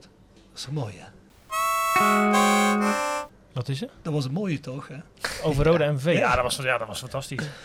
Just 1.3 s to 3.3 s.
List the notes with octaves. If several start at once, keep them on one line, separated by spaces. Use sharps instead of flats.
E5 C#6
G#3 F#4
C5 C#5 G5
C4 D4